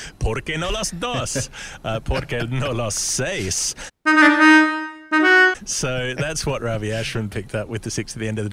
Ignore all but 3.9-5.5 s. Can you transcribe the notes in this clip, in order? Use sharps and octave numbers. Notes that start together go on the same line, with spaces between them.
D#4
D#4
D4
D#4
D#4
F#4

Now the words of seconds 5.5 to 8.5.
So that's what Ravi Ashwin picked up with the six at the end of the